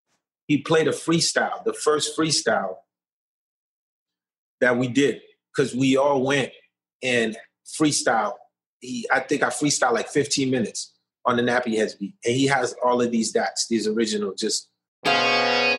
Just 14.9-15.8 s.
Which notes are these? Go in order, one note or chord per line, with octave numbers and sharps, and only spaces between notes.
B2 C#4 G#4 C5 F5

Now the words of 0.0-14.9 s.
He played a freestyle, the first freestyle that we did, because we all went and freestyle. He, I think I freestyle like 15 minutes on the Nappy Heads beat, and he has all of these dots, these original, just